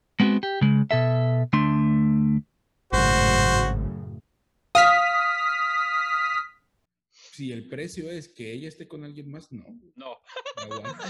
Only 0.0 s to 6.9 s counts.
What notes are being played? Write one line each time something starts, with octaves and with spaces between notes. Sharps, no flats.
G#3 B3 C4 D#4 F#4
G4
C#3 G#3
B2 A4 E5
D2 A3 D4 C6
G#1 F#2 A2 C#3 F#4 C5
F5 D#6 F6 B6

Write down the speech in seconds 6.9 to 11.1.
Si el precio es que ella esté con alguien más, no. No.